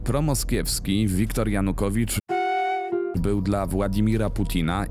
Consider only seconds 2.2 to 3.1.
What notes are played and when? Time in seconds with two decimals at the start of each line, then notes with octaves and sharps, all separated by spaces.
2.29 F4 G4 F#5
2.92 F4 G4